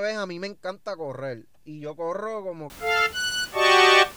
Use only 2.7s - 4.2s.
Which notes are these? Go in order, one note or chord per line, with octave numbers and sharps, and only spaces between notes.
A4 F5
F#6
F#4 G4 D5 D#5 A5 C#6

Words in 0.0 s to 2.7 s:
ves, a mí me encanta correr. Y yo corro como